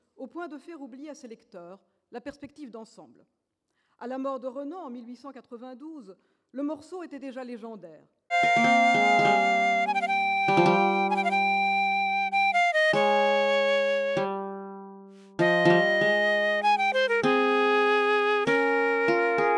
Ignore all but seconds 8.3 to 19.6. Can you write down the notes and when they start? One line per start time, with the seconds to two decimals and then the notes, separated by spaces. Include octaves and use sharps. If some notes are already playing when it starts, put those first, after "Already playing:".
Already playing: C5 F5
8.43 A#4
8.56 A#3
8.64 C4
8.94 G#3
9.19 G#3
9.25 G3
9.87 G#5
9.94 G5
10.01 F5
10.08 G5
10.48 G3
10.57 F3
10.66 G3
11.10 G#5
11.16 G5
11.24 F5
11.31 G5
12.32 G5
12.53 F5
12.73 D#5
12.93 G#3 C#5
14.17 G3
15.39 F3 D#5
15.65 F3 G3
16.01 G#3
16.63 G#5
16.78 G5
16.93 C5
17.09 A#4
17.23 C4 G#4
18.46 C#4 A#4
19.08 F4
19.38 G#4